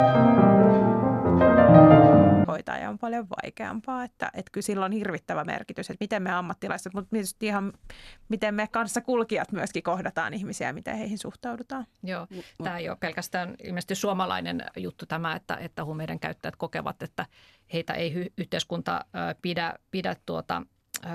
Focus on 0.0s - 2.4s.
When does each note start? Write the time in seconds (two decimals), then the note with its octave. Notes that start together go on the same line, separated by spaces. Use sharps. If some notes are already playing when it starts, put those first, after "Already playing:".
Already playing: C3 D#5 G5
0.15 A#3
0.38 G3
0.60 A3
0.81 A#2
1.03 C4
1.25 F2
1.41 C5 D#5
1.46 A#3
1.58 D5 F5
1.68 D#3
1.74 D#5 G5
1.91 D3 D5 F5
2.13 G2